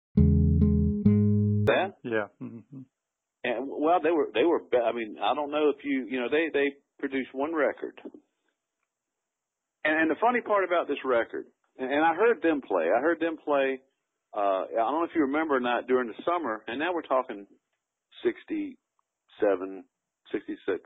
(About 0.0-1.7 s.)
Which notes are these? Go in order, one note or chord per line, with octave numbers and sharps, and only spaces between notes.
E2 C#3 G#3
G#3
G#2 G#3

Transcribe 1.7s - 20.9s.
that? Yeah. hmm And well, they were they were I mean, I don't know if you, you know, they they produced one record. And, and the funny part about this record, and, and I heard them play. I heard them play. Uh, I don't know if you remember or not during the summer. And now we're talking sixty-seven, sixty-six,